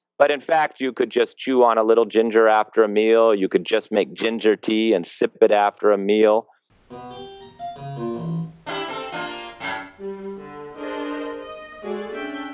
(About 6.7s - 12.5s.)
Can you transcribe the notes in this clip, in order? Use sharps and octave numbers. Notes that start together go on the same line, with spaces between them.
B2
G4
A#5
F5
C#3
A#2
A1
D4 E4 G4
C4 A4
A#3 D4 F4
F#2 A2
G3
D3
D4 G#4 A#4 C5 D#5
D#5
G#3 F#4 G#4 A4 D5
C#4 D4 E5 G5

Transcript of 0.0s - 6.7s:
But in fact, you could just chew on a little ginger after a meal. You could just make ginger tea and sip it after a meal.